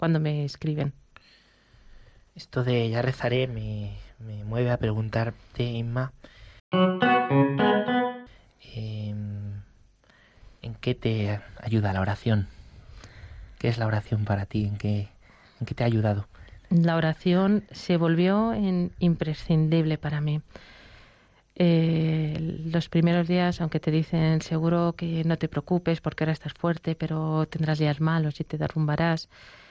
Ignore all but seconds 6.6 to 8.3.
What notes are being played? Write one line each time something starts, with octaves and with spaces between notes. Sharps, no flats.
F#3
B3 F#4
C#3
G#3 B3
B3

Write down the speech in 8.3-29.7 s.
em, ¿en qué te ayuda la oración? ¿Qué es la oración para ti? ¿En qué, en qué te ha ayudado? La oración se volvió en imprescindible para mí. Eh, los primeros días, aunque te dicen seguro que no te preocupes porque ahora estás fuerte, pero tendrás días malos y te derrumbarás,